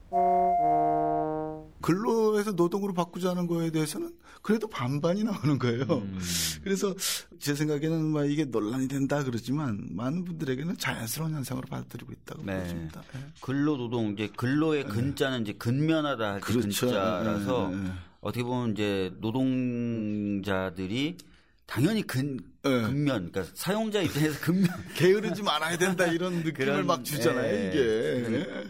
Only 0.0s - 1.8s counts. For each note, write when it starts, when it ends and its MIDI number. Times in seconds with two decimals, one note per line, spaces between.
0.13 0.51 54
0.13 1.22 77
0.60 1.70 51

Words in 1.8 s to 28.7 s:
근로에서 노동으로 바꾸자는 거에 대해서는 그래도 반반이 나오는 거예요. 음. 그래서 제 생각에는 막 이게 논란이 된다 그러지만 많은 분들에게는 자연스러운 현상으로 받아들이고 있다고 네. 보십니다. 네. 근로 노동 이제 근로의 네. 근자는 이제 근면하다 할 그렇죠. 근자라서 네, 네. 어떻게 보면 이제 노동자들이 당연히 근 네. 근면, 그러니까 사용자 입장에서 근면 게으르지 말아야 된다 이런 느낌을 그런, 막 주잖아요 예, 이게